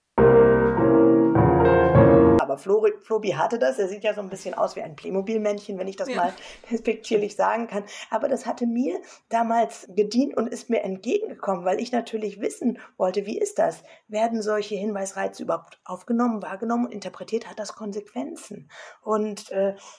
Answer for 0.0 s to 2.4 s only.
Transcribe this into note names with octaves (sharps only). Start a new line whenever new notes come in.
C2 C3 G3 A#3 A#4
C3 E3 A#3 C#4 A#4
E2 C#3 F3
A#4
C5
F2 C#3 E3 A#3 C#4 C#5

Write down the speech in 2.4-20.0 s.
Aber Flori, Flobi hatte das. Er sieht ja so ein bisschen aus wie ein Playmobil-Männchen, wenn ich das ja. mal respektierlich sagen kann. Aber das hatte mir damals gedient und ist mir entgegengekommen, weil ich natürlich wissen wollte, wie ist das? Werden solche Hinweisreize überhaupt aufgenommen, wahrgenommen und interpretiert? Hat das Konsequenzen? Und äh,